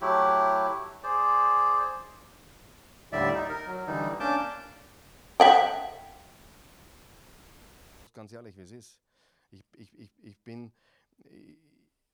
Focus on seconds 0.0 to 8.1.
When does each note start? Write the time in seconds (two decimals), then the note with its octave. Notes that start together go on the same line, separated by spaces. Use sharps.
0.01 F#3 A3 E4 G4
1.03 G#4 C5 D5
3.13 D#2 A2 D3 G3 D5 E5
3.34 D#4
3.49 A#4
3.67 F#3
3.87 D3 E3 G3 D#4
4.20 A#3 C#4 D4 A5 D6 G6
5.40 E5 F#5 G5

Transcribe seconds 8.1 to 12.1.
es ganz ehrlich, wie es ist. Ich, ich, ich, ich bin ich,